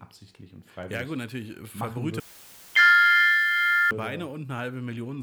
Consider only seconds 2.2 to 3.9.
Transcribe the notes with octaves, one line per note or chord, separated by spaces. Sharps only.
F6 G#6 A6 C7 G7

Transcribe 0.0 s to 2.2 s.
absichtlich und freiwillig. Ja, gut, natürlich. Verbrühte